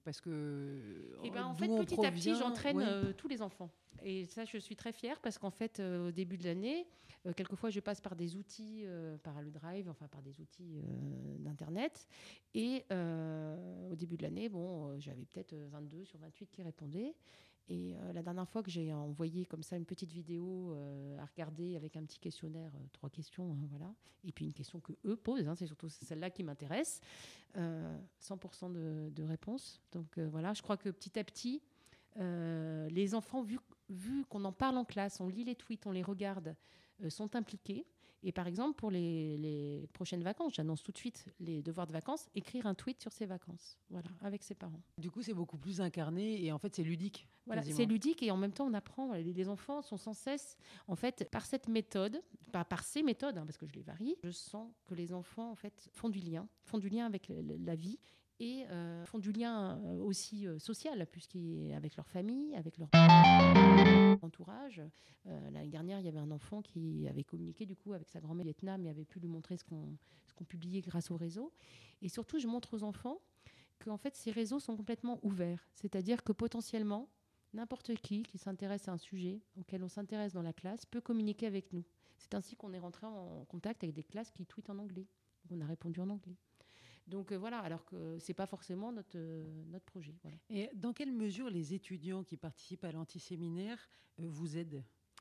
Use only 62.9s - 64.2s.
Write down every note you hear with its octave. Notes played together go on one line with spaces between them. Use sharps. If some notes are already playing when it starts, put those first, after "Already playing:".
E3 E5
A5
F2 G5
C#5
G3 A#4
G4
G3 A4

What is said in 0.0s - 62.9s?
Parce que. Eh ben, en fait, petit à petit, j'entraîne tous les enfants. Et ça, je suis très fière parce qu'en fait, au début de l'année, quelquefois, je passe par des outils, par le Drive, enfin par des outils d'Internet. Et au début de l'année, bon, j'avais peut-être 22 sur 28 qui répondaient. Et euh, la dernière fois que j'ai envoyé comme ça une petite vidéo euh, à regarder avec un petit questionnaire, euh, trois questions, hein, voilà, et puis une question que eux posent, hein, c'est surtout celle-là qui m'intéresse, 100% de, de réponses. Donc voilà, je crois que petit à petit, les enfants, vu, vu qu'on en parle en classe, on lit les tweets, on les regarde, sont impliqués. Et par exemple, pour les, prochaines vacances, j'annonce tout de suite les devoirs de vacances, écrire un tweet sur ses vacances, voilà, avec ses parents. Du coup, c'est beaucoup plus incarné et en fait, c'est ludique. Voilà, c'est ludique et en même temps, on apprend. Les, enfants sont sans cesse, en fait, par cette méthode, pas par ces méthodes, hein, parce que je les varie, je sens que les enfants, en fait, font du lien, font du lien avec la vie et euh, font du lien euh, aussi euh, social, puisqu'ils avec leur famille, avec leur